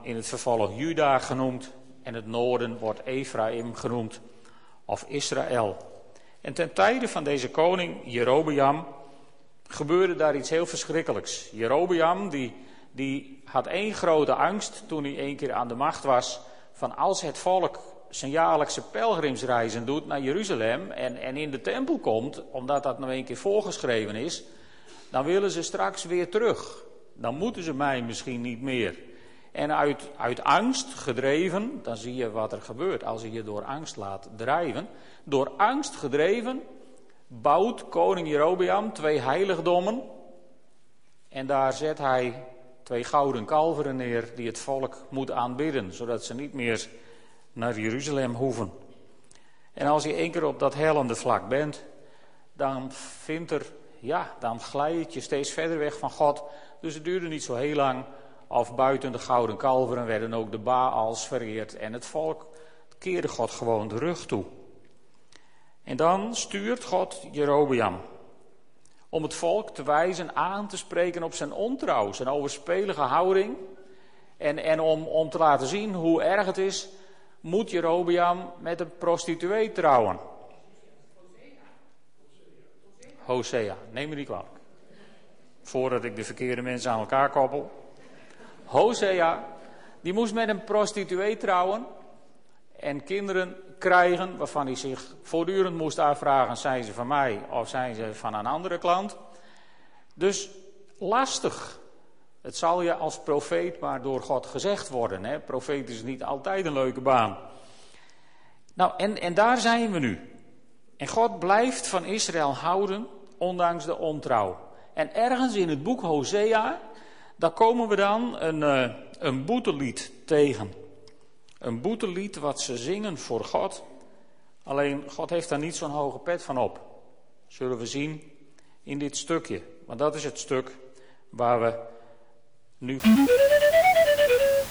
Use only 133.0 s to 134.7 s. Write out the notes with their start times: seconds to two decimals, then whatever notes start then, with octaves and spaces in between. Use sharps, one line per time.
133.04 A3
133.16 C#4
133.28 B4
133.38 C#5
133.49 D5
133.61 D5
133.72 E5
133.83 F#5
133.94 E5
134.06 D5
134.17 D5
134.28 B4
134.39 C#5